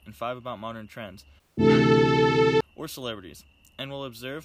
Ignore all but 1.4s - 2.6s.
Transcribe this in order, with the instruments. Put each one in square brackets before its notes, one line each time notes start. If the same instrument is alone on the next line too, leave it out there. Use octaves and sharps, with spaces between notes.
[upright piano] D2 C3 E3 A3 [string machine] A4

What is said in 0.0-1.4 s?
and 5 about modern trends